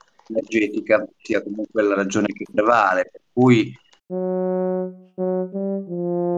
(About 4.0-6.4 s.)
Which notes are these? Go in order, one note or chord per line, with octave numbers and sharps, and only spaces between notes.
F#3
F#3
G3
F3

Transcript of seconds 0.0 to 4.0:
energetica sia comunque la ragione che prevale, per cui